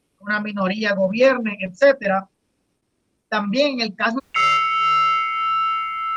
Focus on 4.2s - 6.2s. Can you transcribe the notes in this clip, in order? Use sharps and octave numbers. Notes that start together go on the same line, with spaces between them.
E6 C7 C#7 F7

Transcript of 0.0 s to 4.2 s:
una minoría gobierne, etcétera. También en el caso